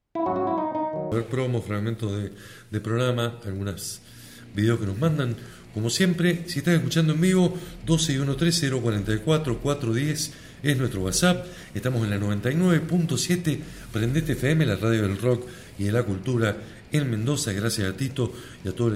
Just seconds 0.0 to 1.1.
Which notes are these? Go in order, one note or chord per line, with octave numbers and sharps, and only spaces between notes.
E4
G#2 F#3 C#4 F#4
F#4
E4
D#4
D#4
D#3 F#3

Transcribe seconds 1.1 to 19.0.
ver promos, fragmentos de, programa, algunos videos que nos mandan. Como siempre, si estás escuchando en vivo, 12 y 130 44 410 es nuestro WhatsApp. Estamos en la 99.7 Prendete FM, la radio del rock y de la cultura en Mendoza, gracias a Tito y a todo el